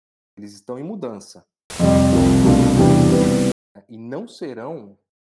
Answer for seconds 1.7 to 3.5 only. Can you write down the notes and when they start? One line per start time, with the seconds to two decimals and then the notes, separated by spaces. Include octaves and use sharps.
1.80 F2 C3 G3
2.13 C2 C3 F3
2.44 C2 B2 A3 D4 F4
2.76 E2 C3 E3 G3 D4
3.09 C3 G3 B3 E4